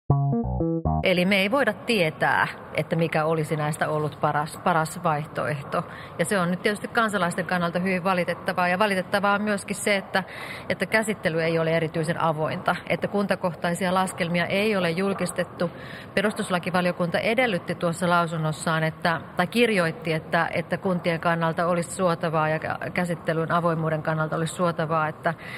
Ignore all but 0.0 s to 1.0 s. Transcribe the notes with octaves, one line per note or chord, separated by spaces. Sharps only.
C#3
A#3
B1
E3
D#2